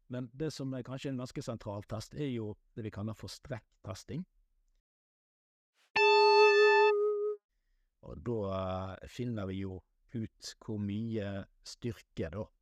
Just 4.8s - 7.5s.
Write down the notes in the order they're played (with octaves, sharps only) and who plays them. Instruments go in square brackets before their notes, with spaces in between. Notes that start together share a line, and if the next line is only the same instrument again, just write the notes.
[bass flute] G#4 [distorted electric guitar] A5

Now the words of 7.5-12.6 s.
Og da uh, finner vi jo ut hvor mye styrke da